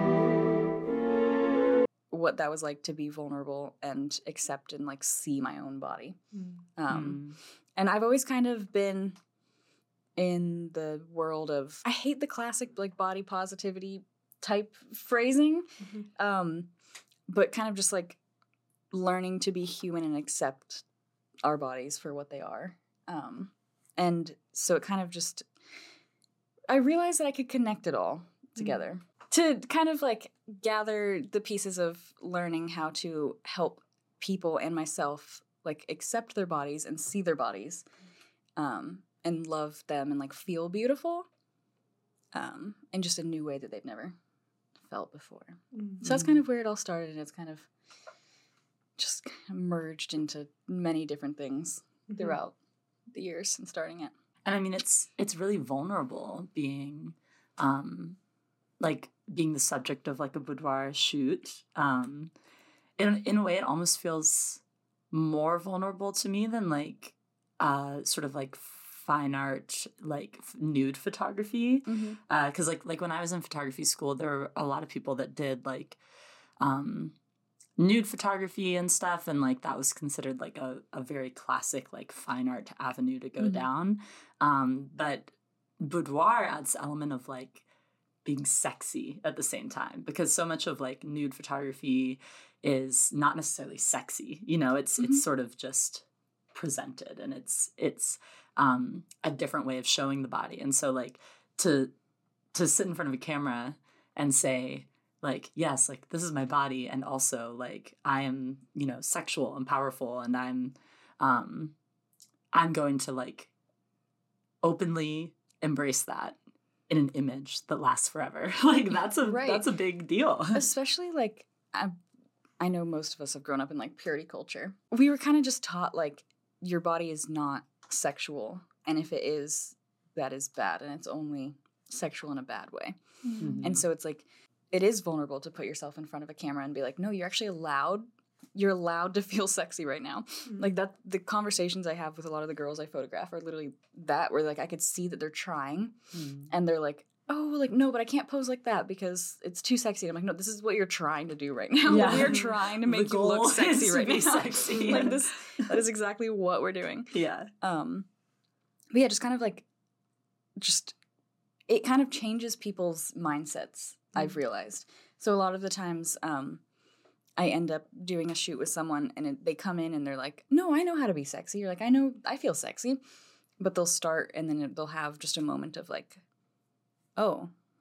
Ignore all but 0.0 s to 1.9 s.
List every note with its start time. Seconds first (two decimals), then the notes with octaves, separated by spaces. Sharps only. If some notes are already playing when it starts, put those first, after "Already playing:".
Already playing: E3 G3 B3 E4 G4
0.17 A4
0.85 A#3 C#4 F4 A4 A#4
1.53 B4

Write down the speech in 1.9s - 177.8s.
what that was like to be vulnerable and accept and like see my own body. Um, and I've always kind of been in the world of I hate the classic like body positivity type phrasing, um, but kind of just like learning to be human and accept our bodies for what they are. Um, and so it kind of just I realized that I could connect it all together to kind of like gather the pieces of learning how to help people and myself like accept their bodies and see their bodies um, and love them and like feel beautiful um, in just a new way that they've never felt before. So that's kind of where it all started, and it's kind of just kind of merged into many different things throughout the years since starting it. And I mean, it's it's really vulnerable being, um, like being the subject of like a boudoir shoot. Um, in in a way, it almost feels more vulnerable to me than like, uh, sort of like fine art like f- nude photography Mm-hmm. because like like when I was in photography school, there were a lot of people that did like um, nude photography and stuff, and like that was considered like a, a very classic like fine art avenue to go down. Um, but boudoir adds element of like being sexy at the same time because so much of like nude photography is not necessarily sexy. You know, it's it's sort of just presented and it's it's um a different way of showing the body. And so like to to sit in front of a camera and say like yes like this is my body and also like i am you know sexual and powerful and i'm um i'm going to like openly embrace that in an image that lasts forever like that's a Right. that's a big deal especially like I, I know most of us have grown up in like purity culture we were kind of just taught like your body is not sexual. And if it is that is bad. And it's only sexual in a bad way. Mm-hmm. And so it's like it is vulnerable to put yourself in front of a camera and be like no you're actually allowed you're allowed to feel sexy right now. Mm-hmm. Like that the conversations i have with a lot of the girls i photograph are literally that where like i could see that they're trying mm-hmm. and they're like oh like no but i can't pose like that because it's too sexy. I'm like no this is what you're trying to do right now. Yeah. we're trying to make you look sexy right now. sexy. like this that is exactly what we're doing. Yeah. Um but yeah just kind of like just it kind of changes people's mindsets i've realized. So a lot of the times um i end up doing a shoot with someone and it, they come in and they're like no i know how to be sexy. You're like i know i feel sexy. But they'll start and then it- they'll have just a moment of like oh